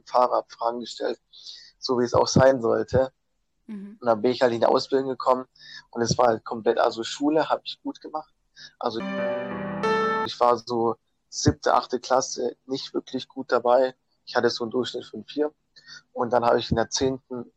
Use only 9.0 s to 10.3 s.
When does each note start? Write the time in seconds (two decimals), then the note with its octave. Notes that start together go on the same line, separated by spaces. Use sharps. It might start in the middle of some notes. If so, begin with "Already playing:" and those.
Already playing: G3 C4 D5
9.18 B2
9.51 E2
9.83 A3 A4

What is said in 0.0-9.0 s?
Fahrer, habe Fragen gestellt, so wie es auch sein sollte. Mhm. Und dann bin ich halt in die Ausbildung gekommen und es war halt komplett, also Schule habe ich gut gemacht. Also